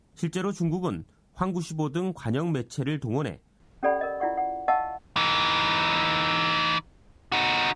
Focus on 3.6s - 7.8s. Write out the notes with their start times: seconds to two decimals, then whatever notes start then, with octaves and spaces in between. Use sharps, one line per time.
3.83 C#4 G4 A4 D5 F#5 B5
4.01 A#4 D#5
4.20 E4 F4 D5 F#5 C#6
4.38 F#5
4.68 D#5 F5 F#5 A5 C#6 E6
5.16 E3 D#4
7.32 D#4 F#4